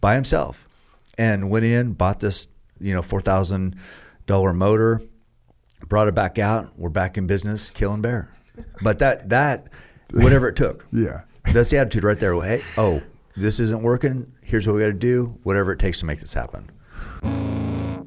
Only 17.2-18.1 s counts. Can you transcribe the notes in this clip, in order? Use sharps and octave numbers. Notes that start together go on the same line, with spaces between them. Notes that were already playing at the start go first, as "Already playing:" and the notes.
E2 A2 B3 C#4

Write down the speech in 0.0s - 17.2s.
by himself and went in, bought this, you know, four thousand dollar motor, brought it back out. We're back in business, killing bear. But that that whatever it took. Yeah. That's the attitude right there. Hey, oh, this isn't working. Here's what we got to do. Whatever it takes to make this happen.